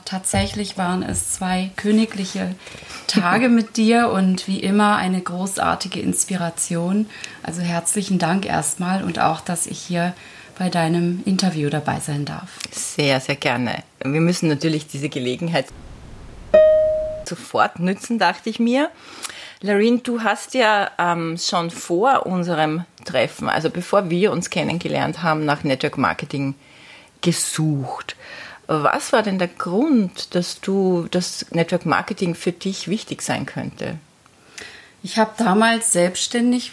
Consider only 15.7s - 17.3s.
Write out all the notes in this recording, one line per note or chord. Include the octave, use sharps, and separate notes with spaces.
D#5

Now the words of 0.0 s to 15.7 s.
tatsächlich, waren es zwei königliche Tage mit dir und wie immer eine großartige Inspiration. Also herzlichen Dank erstmal und auch, dass ich hier bei deinem Interview dabei sein darf. Sehr, sehr gerne. Wir müssen natürlich diese Gelegenheit